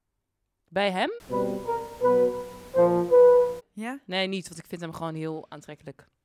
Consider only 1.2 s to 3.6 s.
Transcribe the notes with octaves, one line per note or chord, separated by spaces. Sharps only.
B2 G3 C4 B4
A#4
B2 F#3 B3 B4
A#2 F3 A#3 C5
B4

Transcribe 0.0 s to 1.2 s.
Bij hem?